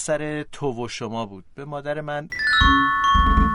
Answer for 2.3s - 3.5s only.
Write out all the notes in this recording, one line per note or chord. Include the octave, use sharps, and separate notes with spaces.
B6
A6
F#6
E6
C#3 C#6
C#6
B3
A3
A3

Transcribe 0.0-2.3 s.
سر تو و شما بود. به مادر من